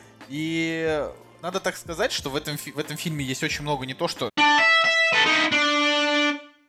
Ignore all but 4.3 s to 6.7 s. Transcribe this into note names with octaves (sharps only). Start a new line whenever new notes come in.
D4
E5
E5
A4 B4
D#4 E4
D4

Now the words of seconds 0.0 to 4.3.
и надо так сказать, что в этом, в этом фильме есть очень много не то, что,